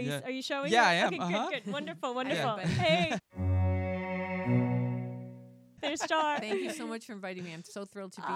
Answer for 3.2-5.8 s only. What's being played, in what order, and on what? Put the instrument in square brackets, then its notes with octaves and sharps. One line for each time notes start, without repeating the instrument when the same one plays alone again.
[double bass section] F#2 [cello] F#3
[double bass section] B2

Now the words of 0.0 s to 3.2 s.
you are you showing? Yeah, it? I am, Okay, uh-huh. good, good, wonderful, wonderful. but- hey,